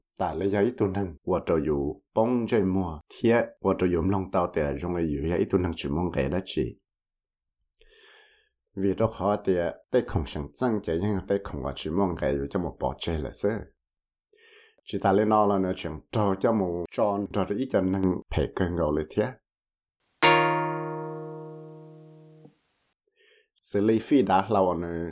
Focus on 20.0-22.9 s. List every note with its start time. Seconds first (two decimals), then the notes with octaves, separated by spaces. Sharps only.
20.23 D#3 F4 A#4 C#5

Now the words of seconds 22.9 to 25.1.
สิลีฟีดาเราเนี่